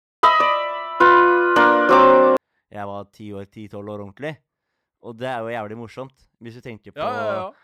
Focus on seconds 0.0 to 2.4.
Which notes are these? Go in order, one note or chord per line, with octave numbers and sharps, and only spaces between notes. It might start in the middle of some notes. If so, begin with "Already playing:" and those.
D#5 E5 B5
D5
F4 B4
A#3 D4 D5
F#3 C4 D6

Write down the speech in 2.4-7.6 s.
jeg var 10 år, 10-12 år ordentlig. Og det er jo jævlig morsomt, hvis du tenker på Ja, ja, ja.